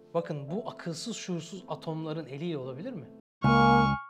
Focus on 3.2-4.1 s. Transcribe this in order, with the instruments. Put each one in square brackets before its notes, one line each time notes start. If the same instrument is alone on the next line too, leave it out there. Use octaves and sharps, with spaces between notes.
[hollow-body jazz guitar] C#2 [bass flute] A#3 [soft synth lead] G#5 [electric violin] C#6 F6